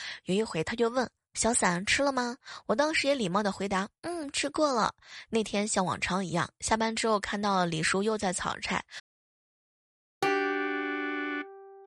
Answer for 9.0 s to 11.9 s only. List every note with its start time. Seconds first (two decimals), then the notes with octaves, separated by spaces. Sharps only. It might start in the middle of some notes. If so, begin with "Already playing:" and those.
10.22 D4 F#4 G4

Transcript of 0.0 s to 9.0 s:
有一回他就问小伞吃了吗？我当时也礼貌的回答嗯吃过了。那天像往常一样，下班之后看到李叔又在炒菜，